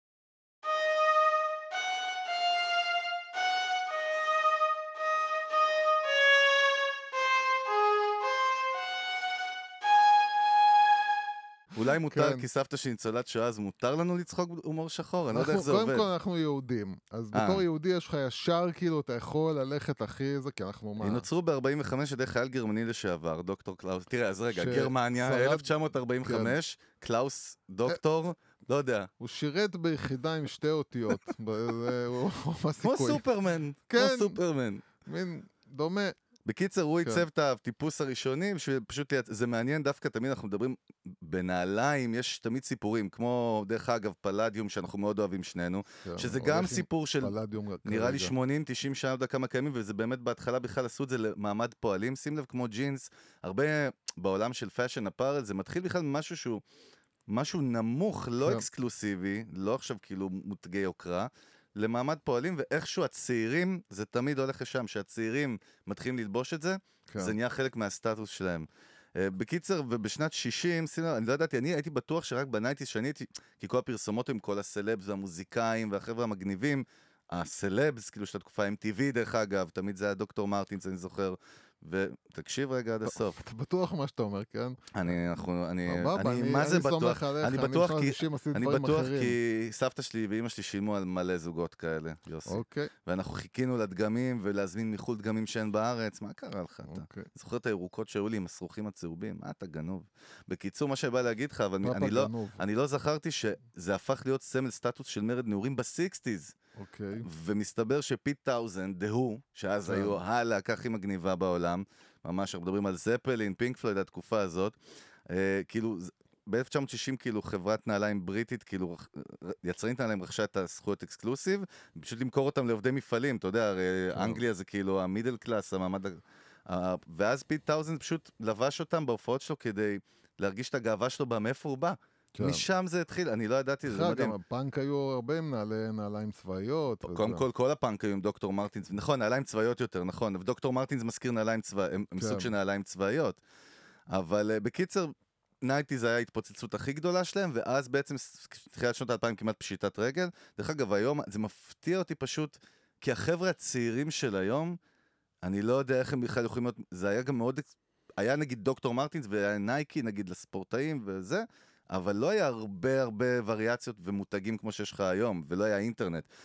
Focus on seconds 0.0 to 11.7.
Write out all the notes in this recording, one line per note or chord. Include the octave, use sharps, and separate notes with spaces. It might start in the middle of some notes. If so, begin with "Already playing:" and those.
D#5
F#5
F5
F#5
D#5
D#5
D#5
C#5
C5
G#4
C5
F#5
G#5
G#5